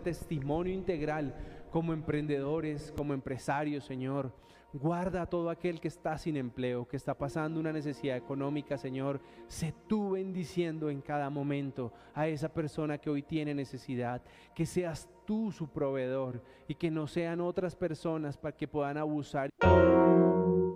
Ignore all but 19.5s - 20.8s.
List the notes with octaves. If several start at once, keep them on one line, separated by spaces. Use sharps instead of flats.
F2 F#3 E4 F#4 A#4 C5